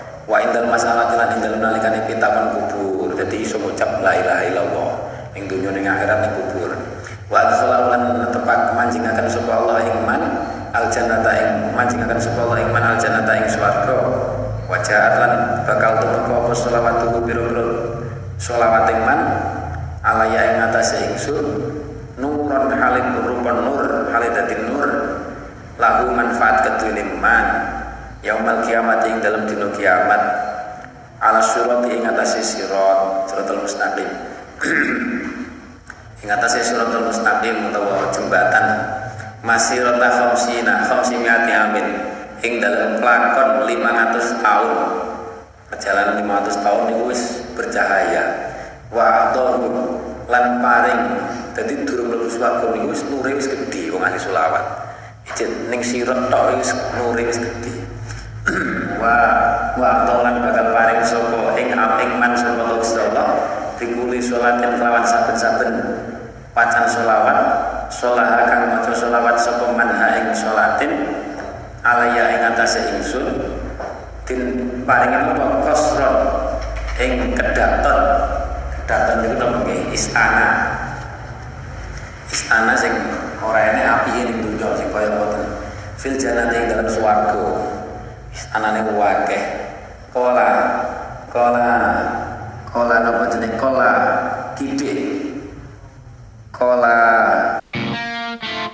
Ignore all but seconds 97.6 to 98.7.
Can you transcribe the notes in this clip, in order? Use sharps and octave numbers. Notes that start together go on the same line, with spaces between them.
C#2 A#2
A#3
A3 F4